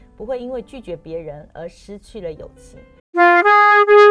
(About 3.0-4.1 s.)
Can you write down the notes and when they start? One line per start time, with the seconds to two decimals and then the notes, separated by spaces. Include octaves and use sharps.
3.14 F4
3.42 G#4
3.86 G#4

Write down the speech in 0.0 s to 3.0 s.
不会因为拒绝别人而失去了友情。